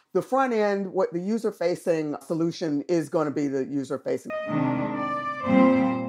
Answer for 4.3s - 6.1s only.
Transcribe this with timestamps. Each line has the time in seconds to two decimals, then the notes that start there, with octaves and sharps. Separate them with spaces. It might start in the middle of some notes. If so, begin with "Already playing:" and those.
Already playing: D#5
4.46 C3 D#3 G#3 D4
4.94 D5
5.43 A#2 G3 C4 C5